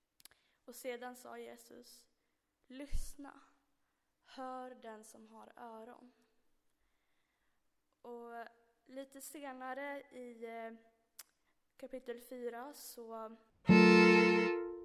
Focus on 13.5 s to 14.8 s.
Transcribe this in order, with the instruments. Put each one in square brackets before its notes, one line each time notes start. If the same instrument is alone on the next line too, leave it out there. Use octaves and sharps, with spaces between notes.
[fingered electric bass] F#3 A3 [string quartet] F4 A4 A#4